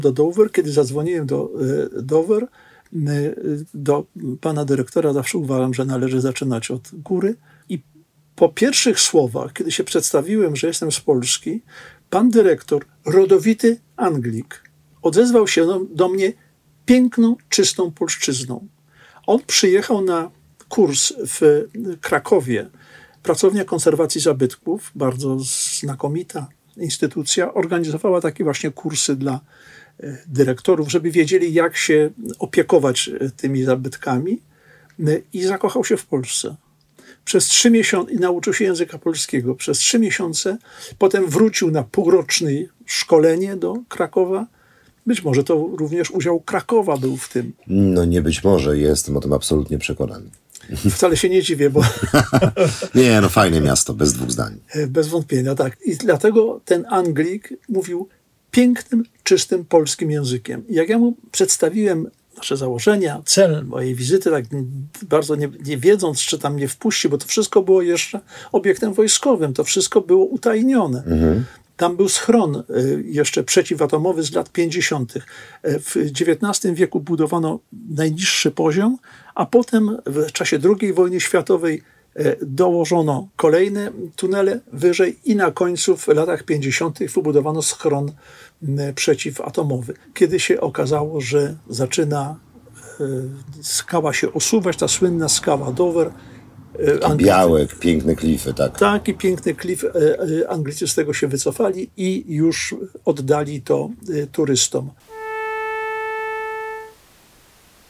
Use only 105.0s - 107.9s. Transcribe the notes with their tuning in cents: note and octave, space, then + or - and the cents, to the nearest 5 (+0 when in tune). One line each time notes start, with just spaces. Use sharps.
A4 -5